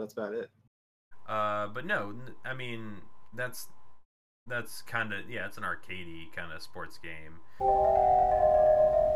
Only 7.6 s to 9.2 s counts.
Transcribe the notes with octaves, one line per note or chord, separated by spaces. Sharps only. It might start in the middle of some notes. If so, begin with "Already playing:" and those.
Already playing: G4 C5 G5 G#5
D#5
E5
F#5
F5
F5
D#5
D#5
D5
D#5
D#5
E5